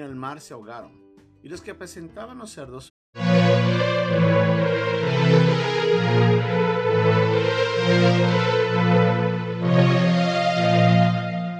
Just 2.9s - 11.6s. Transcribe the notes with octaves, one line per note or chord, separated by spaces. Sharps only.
A#2 F3 B4 C#5
C5 D5
A2 E3 B4 C#5
A#4 C5
C3 E3 A4 B4
G#4 A#4
A#2 F3 G#4 A#4
A4 B4
A2 E3 A4 B4
A#4 C5
A#2 F3 A#4 C5
A4 B4
A#2 F3 A4 B4
C3 F3 C#5 D#5
D#5 F5
A#2 F3